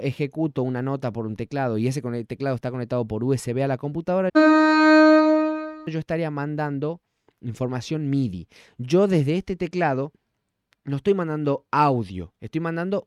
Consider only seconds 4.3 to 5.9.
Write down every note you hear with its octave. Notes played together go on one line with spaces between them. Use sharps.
D#4